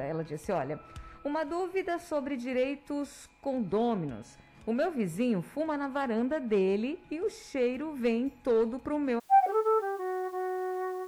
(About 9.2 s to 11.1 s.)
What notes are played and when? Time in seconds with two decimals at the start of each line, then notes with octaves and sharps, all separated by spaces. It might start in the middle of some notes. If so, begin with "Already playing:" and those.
9.29 G5
9.41 F#5
9.47 G4
9.52 A4
9.63 A4
9.80 G4
9.97 F#4
10.31 F#4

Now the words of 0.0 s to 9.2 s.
Ela disse, olha, uma dúvida sobre direitos condôminos. O meu vizinho fuma na varanda dele e o cheiro vem todo para o meu